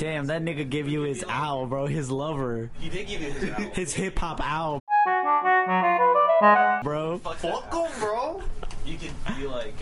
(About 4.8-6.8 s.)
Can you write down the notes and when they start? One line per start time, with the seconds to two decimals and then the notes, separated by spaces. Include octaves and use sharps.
4.90 G#5
5.06 F#4
5.25 D4
5.44 F#4
5.68 F#3
5.83 F4
5.99 B4
6.15 D5
6.28 E5
6.41 G#3
6.55 F#5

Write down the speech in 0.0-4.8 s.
Damn, that nigga give you his owl, bro. His lover. He did give you his owl. His hip hop owl,